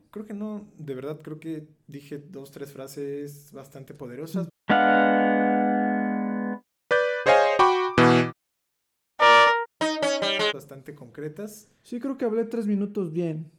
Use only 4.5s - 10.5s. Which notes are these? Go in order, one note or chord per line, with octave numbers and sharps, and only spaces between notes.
G#3 B3 D4 F5 F#5
B4 D5 G6
G#4 C5 C#5 D#5 F5 G#5
F#4 G5 B5 C#6 D6
B2 E3 F#4
A#4 D5
D#4
C#4
G3
G#3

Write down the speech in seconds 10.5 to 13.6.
bastante concretas. Sí, creo que hablé tres minutos bien.